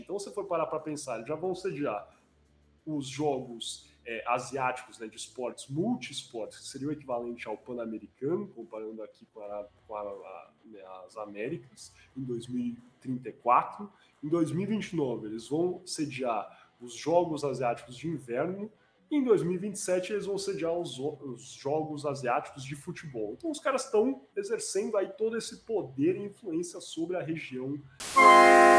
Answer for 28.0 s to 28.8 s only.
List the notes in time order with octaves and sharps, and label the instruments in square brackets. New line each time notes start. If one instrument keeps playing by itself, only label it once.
[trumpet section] G#3 C4 F4 C6